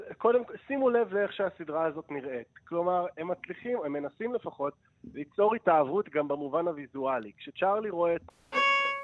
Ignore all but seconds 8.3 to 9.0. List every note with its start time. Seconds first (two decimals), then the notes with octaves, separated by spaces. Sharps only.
8.53 C#5